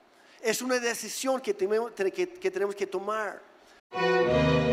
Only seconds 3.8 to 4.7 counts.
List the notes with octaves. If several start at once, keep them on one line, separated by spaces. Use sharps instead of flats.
F3 F#4 B4
D#2 C3 A#3 B4 D#5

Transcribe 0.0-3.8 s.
Es una decisión que tenemos que, tomar.